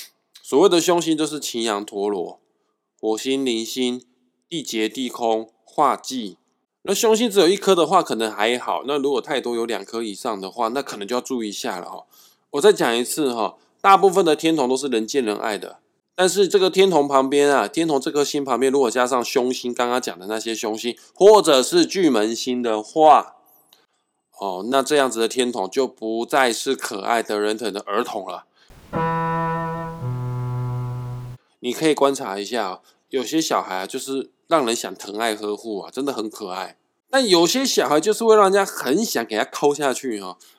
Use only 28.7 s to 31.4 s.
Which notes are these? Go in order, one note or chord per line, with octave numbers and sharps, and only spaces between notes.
E3
B2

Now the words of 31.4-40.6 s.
你可以观察一下，有些小孩啊，就是让人想疼爱呵护啊，真的很可爱。但有些小孩就是会让人家很想给他抠下去哈。